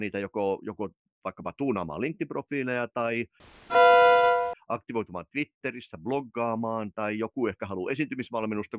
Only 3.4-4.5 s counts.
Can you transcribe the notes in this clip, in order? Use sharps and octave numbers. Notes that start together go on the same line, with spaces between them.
B4 F5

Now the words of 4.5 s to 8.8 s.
aktivoitumaan Twitterissä, bloggaamaan tai joku ehkä haluaa esiintymisvalmennusta,